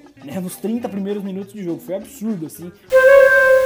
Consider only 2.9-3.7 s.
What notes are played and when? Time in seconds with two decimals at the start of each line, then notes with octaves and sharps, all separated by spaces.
2.93 C5
3.06 C#5
3.20 C5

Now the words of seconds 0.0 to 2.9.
Né, nos 30 primeiros minutos de jogo. Foi absurdo, assim,